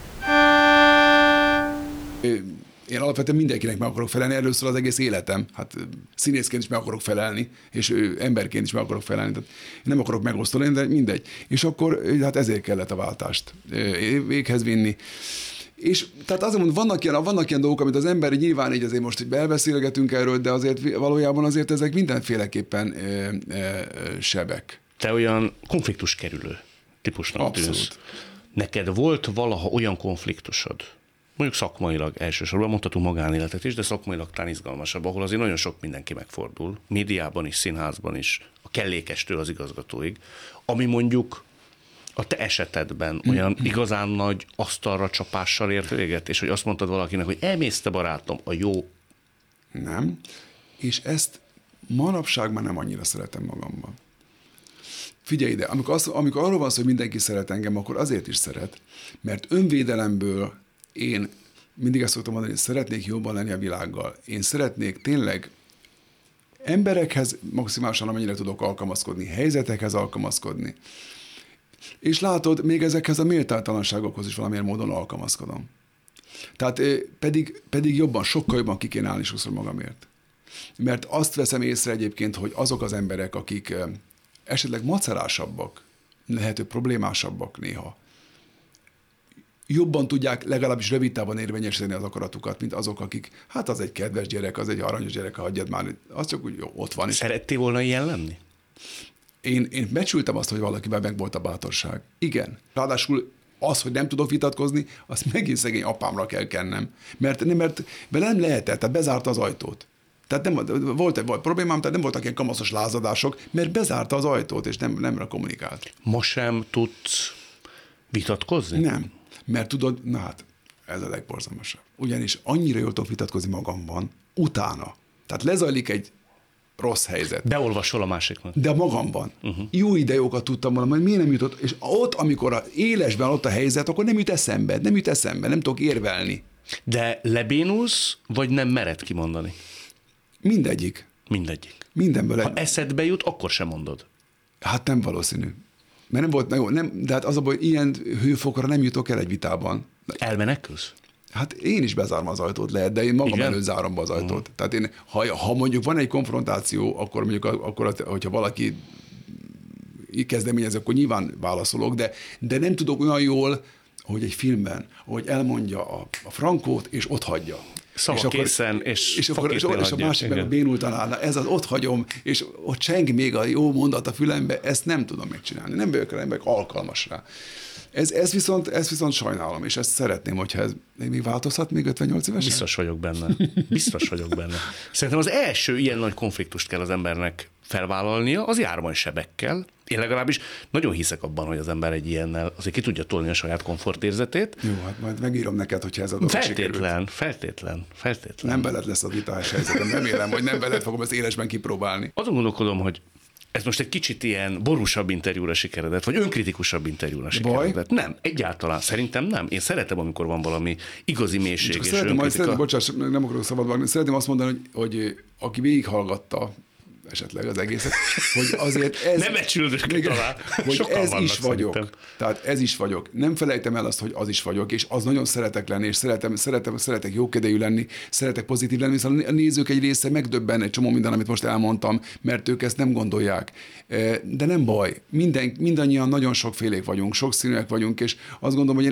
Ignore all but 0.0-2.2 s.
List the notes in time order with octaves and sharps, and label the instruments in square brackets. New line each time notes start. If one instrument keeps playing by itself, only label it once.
[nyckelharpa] D4 G5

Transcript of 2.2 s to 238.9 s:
Én alapvetően mindenkinek meg akarok felelni, először az egész életem. Hát színészként is meg akarok felelni, és emberként is meg akarok felelni. Tehát nem akarok megosztani, de mindegy. És akkor hát ezért kellett a váltást véghez vinni És tehát azért mondom, vannak ilyen, vannak ilyen dolgok, amit az ember nyilván így azért most hogy belbeszélgetünk erről, de azért valójában azért ezek mindenféleképpen ö, ö, sebek. Te olyan konfliktus kerülő típusnak Abszolút. tűnsz. Neked volt valaha olyan konfliktusod, mondjuk szakmailag elsősorban, mondhatunk magánéletet is, de szakmailag talán izgalmasabb, ahol azért nagyon sok mindenki megfordul, médiában is, színházban is, a kellékestől az igazgatóig, ami mondjuk a te esetedben olyan igazán nagy asztalra csapással ért véget, és hogy azt mondtad valakinek, hogy elmész te barátom, a jó Nem. És ezt manapság már nem annyira szeretem magamban. Figyelj ide, amikor, az, amikor arról van szó, hogy mindenki szeret engem, akkor azért is szeret, mert önvédelemből én mindig ezt szoktam mondani, hogy szeretnék jobban lenni a világgal. Én szeretnék tényleg emberekhez maximálisan amennyire tudok alkalmazkodni, helyzetekhez alkalmazkodni. És látod, még ezekhez a méltánytalanságokhoz is valamilyen módon alkalmazkodom. Tehát eh, pedig, pedig jobban, sokkal jobban ki kéne állni sokszor magamért. Mert azt veszem észre egyébként, hogy azok az emberek, akik esetleg macerásabbak, lehető problémásabbak néha, jobban tudják legalábbis rövid távon érvényesíteni az akaratukat, mint azok, akik, hát az egy kedves gyerek, az egy aranyos gyerek, hagyjad már, az csak úgy jó, ott van. Szerettél volna ilyen lenni? Én, én becsültem azt, hogy valakiben meg volt a bátorság. Igen. Ráadásul az, hogy nem tudok vitatkozni, azt megint szegény apámra kell kennem. Mert, nem, mert vele nem lehetett, tehát bezárta az ajtót. Tehát nem, volt, volt problémám, tehát nem voltak ilyen kamaszos lázadások, mert bezárta az ajtót, és nem, nem kommunikált. Ma sem tudsz vitatkozni? Nem. Mert tudod, na hát, ez a legborzalmasabb. Ugyanis annyira jól tudok vitatkozni magamban, utána. Tehát lezajlik egy rossz helyzet. Beolvasol a másiknak. De magamban. Uh-huh. Jó idejókat tudtam volna, hogy miért nem jutott. És ott, amikor a élesben ott a helyzet, akkor nem jut eszembe, nem jut eszembe, nem tudok érvelni. De lebénulsz, vagy nem mered kimondani? Mindegyik. Mindegyik. Mindenből. Ha Egy... eszedbe jut, akkor sem mondod. Hát nem valószínű. Mert nem volt, nem, nem, de hát az a baj, hogy ilyen hőfokra nem jutok el egy vitában. Elmenekülsz? Hát én is bezárom az ajtót lehet, de én magam Igen? előtt zárom be az ajtót. Uh-huh. Tehát én, ha, ha mondjuk van egy konfrontáció, akkor mondjuk, akkor, hogyha valaki kezdeményez, akkor nyilván válaszolok, de, de nem tudok olyan jól, hogy egy filmben, hogy elmondja a, a frankót, és ott hagyja. Szava és akkor, készen, és és, akkor, és, és a másik meg a Igen. bénultan állna, ez az ott hagyom, és ott cseng még a jó mondat a fülembe, ezt nem tudom megcsinálni. Nem vagyok rá, vagyok alkalmas rá. Ez, ez, viszont, ez viszont sajnálom, és ezt szeretném, hogyha ez még változhat még 58 évesen? Biztos vagyok benne. Biztos vagyok benne. Szerintem az első ilyen nagy konfliktust kell az embernek felvállalnia, az járban sebekkel. Én legalábbis nagyon hiszek abban, hogy az ember egy ilyennel azért ki tudja tolni a saját komfortérzetét. Jó, hát majd megírom neked, hogyha ez a dolog sikerült. Feltétlen, feltétlen, feltétlen. Nem veled lesz a vitás helyzetem. Remélem, hogy nem veled fogom ezt élesben kipróbálni. Azon gondolkodom, hogy ez most egy kicsit ilyen borúsabb interjúra sikeredett, vagy önkritikusabb interjúra sikeredett. Nem, egyáltalán szerintem nem. Én szeretem, amikor van valami igazi mélység Csak és szeretném, majd önkritika. szeretném, bocsáss, nem akarok szabad vágni, szeretném azt mondani, hogy, hogy aki végighallgatta esetleg az egészet, hogy azért ez... Nem becsüld őket Igen, alá. Hogy Sokan ez is vagyok. szerintem. Tehát ez is vagyok. Nem felejtem el azt, hogy az is vagyok, és az nagyon szeretek lenni, és szeretem, szeretem, szeretek jókedélyű lenni, szeretek pozitív lenni, viszont a nézők egy része megdöbben egy csomó minden, amit most elmondtam, mert ők ezt nem gondolják. Eh, De nem baj, Minden, mindannyian nagyon sokfélék vagyunk, sokszínűek vagyunk, és azt gondolom, hogy